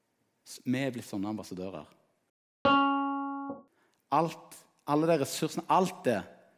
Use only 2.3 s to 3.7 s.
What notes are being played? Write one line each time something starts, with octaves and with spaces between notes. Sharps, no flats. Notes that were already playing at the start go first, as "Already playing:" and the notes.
C#4